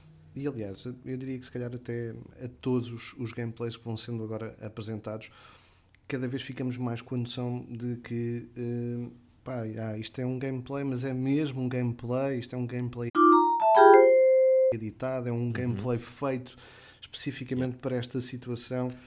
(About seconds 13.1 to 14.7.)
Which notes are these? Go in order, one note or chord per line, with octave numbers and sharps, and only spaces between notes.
D#4 F4 D6
A#5
E5 A5
F4 G4 G#4 G5 B5
C5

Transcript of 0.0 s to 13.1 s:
e aliás, eu diria que se calhar até a todos os, os gameplays que vão sendo agora apresentados, cada vez ficamos mais com a noção de que eh, pá, ah, isto é um gameplay, mas é mesmo um gameplay, isto é um gameplay